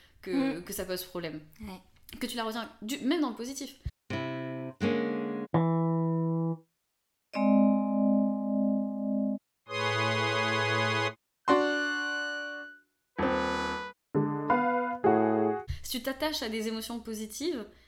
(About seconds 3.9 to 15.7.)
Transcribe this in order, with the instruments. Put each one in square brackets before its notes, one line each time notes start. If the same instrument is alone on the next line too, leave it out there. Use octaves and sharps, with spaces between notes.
[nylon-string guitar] C3 E4
D3 G#3 A#3 C#4
[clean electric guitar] E3
[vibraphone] G#3 C4 D5 D#5
[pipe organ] A2 G#4 B4 C#5 C6 D#6
[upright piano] D4 F#4 C6 [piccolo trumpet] F#6
[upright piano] D#1 C4 [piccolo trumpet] B4
[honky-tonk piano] D3 G#3
B3 B4 F5
[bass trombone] A2 [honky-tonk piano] F#4 G#4